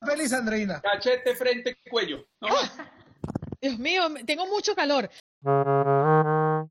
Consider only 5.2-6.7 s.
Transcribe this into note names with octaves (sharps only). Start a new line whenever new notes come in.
C#3
C#3
C#3
D#3
D#3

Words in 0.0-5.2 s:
feliz, Andreina. Cachete, frente, cuello. No más. Dios mío, me- tengo mucho calor.